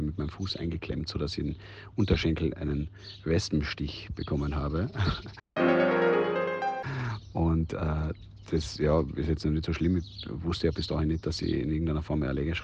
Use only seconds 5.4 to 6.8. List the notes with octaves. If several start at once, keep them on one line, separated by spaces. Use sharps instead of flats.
G1 G2 F3 C4 D#5
C#5
C#5
A#4
A#4
G#4
G#4
C5
C5
G5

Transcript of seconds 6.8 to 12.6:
und äh, das ja, ist jetzt nicht so schlimm. Ich wusste ja bis dahin nicht, dass ich in irgendeiner Form allergisch